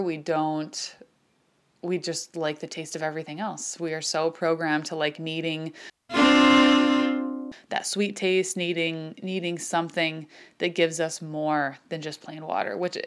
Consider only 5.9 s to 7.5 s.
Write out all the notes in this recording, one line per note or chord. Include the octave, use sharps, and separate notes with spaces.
C4 D4 F4